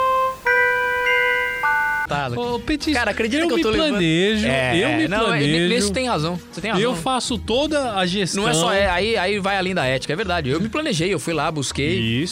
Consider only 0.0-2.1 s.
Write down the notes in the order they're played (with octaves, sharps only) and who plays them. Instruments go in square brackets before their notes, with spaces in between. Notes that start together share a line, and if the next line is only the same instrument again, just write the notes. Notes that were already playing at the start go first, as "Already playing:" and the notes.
Already playing: [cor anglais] C5
[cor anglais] B4 [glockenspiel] G6 B6 D7
[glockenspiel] G6 C7 F7
A5 D6 F#6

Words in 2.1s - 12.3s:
Tá lotado. Ô, Petício, Cara, acredita eu que eu me tô levando- planejo, É, eu me não, planejo. Nesse tem razão. Você tem razão. Eu faço toda a gestão. Não é só, é, aí, aí vai além da ética, é verdade. Eu me planejei, eu fui lá, busquei, Isso.